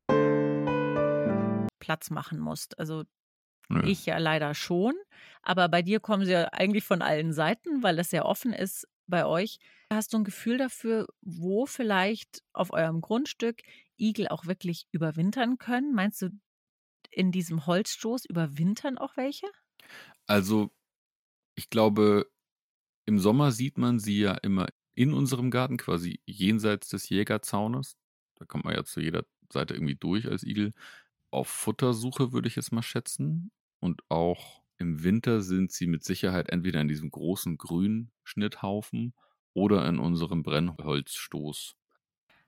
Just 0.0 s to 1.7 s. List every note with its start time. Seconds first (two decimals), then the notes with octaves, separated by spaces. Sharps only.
0.09 D3 A3 C5
0.67 B4
0.96 D5
1.25 A2 G3